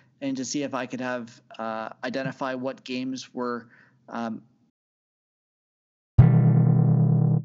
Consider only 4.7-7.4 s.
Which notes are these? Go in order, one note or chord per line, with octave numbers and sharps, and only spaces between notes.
B2 D#3 E3 G3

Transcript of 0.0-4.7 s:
and to see if I could have uh, identify what games were, um,